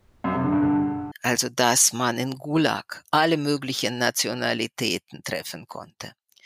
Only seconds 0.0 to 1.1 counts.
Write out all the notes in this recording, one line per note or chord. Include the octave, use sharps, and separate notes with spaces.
F#2
C3
D3
G2
D3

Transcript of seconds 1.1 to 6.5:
also dass man in Gulag alle möglichen Nationalitäten treffen konnte.